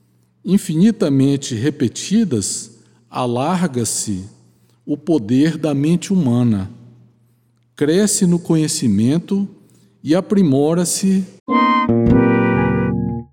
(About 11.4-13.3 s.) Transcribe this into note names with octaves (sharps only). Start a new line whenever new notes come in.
A#3 B3 C#4 D#4 C6
A#2
F#3 C4 G4 A#4 B4
D#2 C#3 G#5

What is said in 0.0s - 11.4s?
infinitamente repetidas, alarga-se o poder da mente humana, cresce no conhecimento e aprimora-se